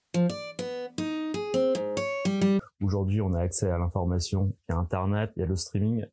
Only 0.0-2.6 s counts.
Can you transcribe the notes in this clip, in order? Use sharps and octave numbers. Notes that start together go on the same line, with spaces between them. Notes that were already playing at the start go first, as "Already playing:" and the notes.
F3
D5
B3
D#4
G#4
C4
G#2
C#5
G3
G3